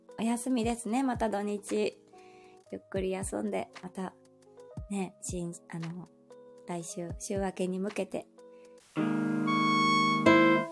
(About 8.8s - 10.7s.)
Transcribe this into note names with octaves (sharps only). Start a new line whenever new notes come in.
D#3 G#3 A#3
C#6
E4 C5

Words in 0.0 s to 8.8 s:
え、お休みですね、また土日。ゆっくり休んで、また、ね、新、あの、来週、週明けに向けて、